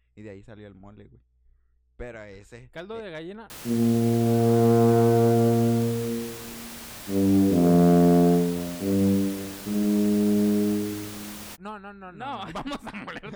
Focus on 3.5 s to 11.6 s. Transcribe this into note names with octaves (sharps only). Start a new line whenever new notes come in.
A#2
G2
F2
G2
G#2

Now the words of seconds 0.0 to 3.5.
Y de ahí salió el mole, güey. Pero ese. ¿Caldo eh, de gallina?